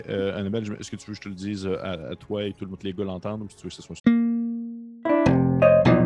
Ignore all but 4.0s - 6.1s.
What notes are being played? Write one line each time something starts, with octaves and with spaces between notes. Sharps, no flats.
A#3
D4 E4
F1 C3
C5 C#5 D#5
B1 E2 A#2 E3 F3 D#4